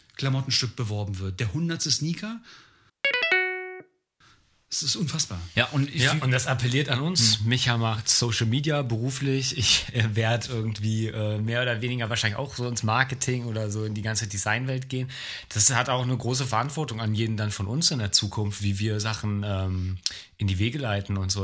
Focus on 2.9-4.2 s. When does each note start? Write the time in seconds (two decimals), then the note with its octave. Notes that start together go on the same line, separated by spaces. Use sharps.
3.05 C#5
3.14 B4
3.23 E5
3.32 F#4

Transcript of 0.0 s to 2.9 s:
Klamottenstück beworben wird, der hundertste Sneaker.